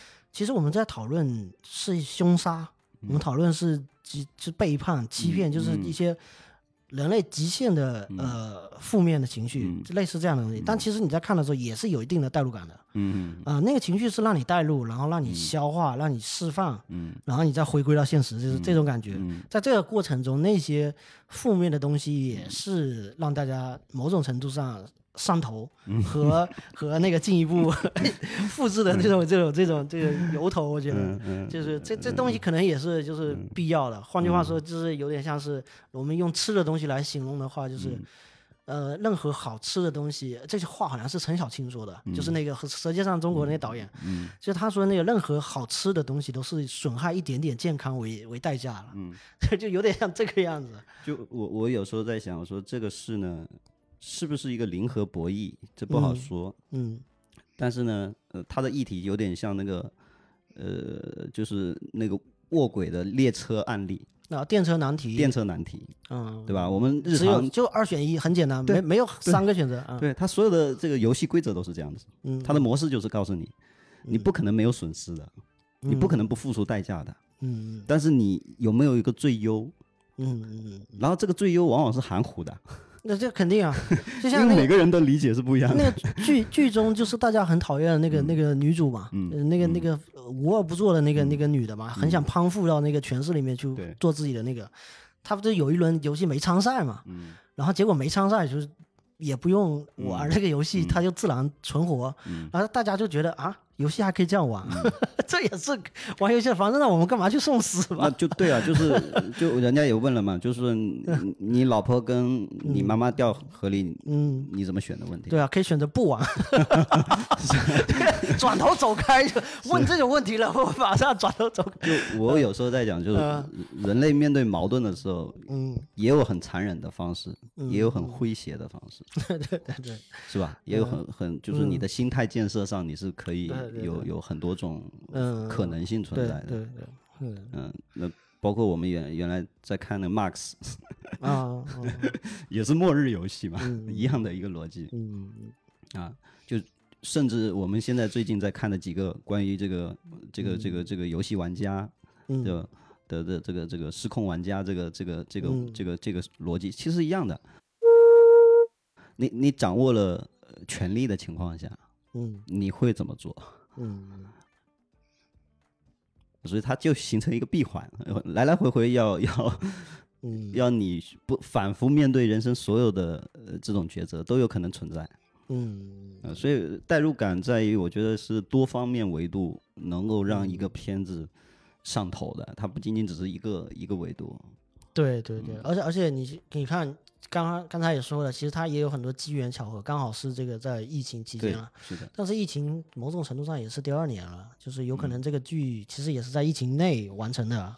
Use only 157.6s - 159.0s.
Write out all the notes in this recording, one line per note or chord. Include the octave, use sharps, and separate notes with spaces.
A#4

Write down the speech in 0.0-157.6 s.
其实我们在讨论是凶杀，我们讨论是极是背叛、欺骗，就是一些人类极限的呃负面的情绪，类似这样的东西。但其实你在看的时候，也是有一定的代入感的。嗯啊、那个情绪是让你带入，然后让你消化，让你释放，嗯，然后你再回归到现实，就是这种感觉。在这个过程中，那些负面的东西也是让大家某种程度上上头和 和那个进一步复制的这种这种这种这个由头，我觉得就是这这东西可能也是就是必要的。换句话说，就是有点像是我们用吃的东西来形容的话，就是。呃，任何好吃的东西，这句话好像是陈小青说的，就是那个《舌尖上中国》那个导演，嗯，就是他说那个任何好吃的东西都是损害一点点健康为为代价了，嗯，就有点像这个样子。就我我有时候在想，我说这个事呢，是不是一个零和博弈？这不好说，嗯，但是呢，呃，它的议题有点像那个，呃，就是那个卧轨的列车案例。啊，电车难题，电车难题，嗯，对吧？我们日常就二选一，很简单，没没有三个选择。对，它所有的这个游戏规则都是这样子，嗯，它的模式就是告诉你，你不可能没有损失的，你不可能不付出代价的，嗯，但是你有没有一个最优？嗯嗯，然后这个最优往往是含糊的。那这肯定啊，就像每个人的理解是不一样的。那个剧 剧中就是大家很讨厌的那个那个女主嘛，嗯，那个那个无恶不作的那个那个女的嘛，很想攀附到那个权势里面去做自己的那个。她不是有一轮游戏没参赛嘛，嗯，然后结果没参赛，就是也不用玩这个游戏，她就自然存活，然后大家就觉得啊。游戏还可以这样玩，这也是玩游戏的方式。那我们干嘛去送死嘛？就对啊，就是就人家也问了嘛，就是你老婆跟你妈妈掉河里，嗯，你怎么选的问题？对啊，可以选择不玩，转头走开。问这种问题了，我马上转头走开。就我有时候在讲，就是人类面对矛盾的时候，嗯，也有很残忍的方式，也有很诙谐的方式，对对对对，是吧？也有很很就是你的心态建设上，你是可以。有有很多种可能性存在的，对对，嗯，那 包括我们原原来在看的 Max 啊，也是末日游戏嘛， 一样的一个逻辑，嗯啊，就甚至我们现在最近在看的几个关于这个这个这个这个游戏玩家的的的这个这个失控玩家这个这个这个这个这个逻辑其实一样的，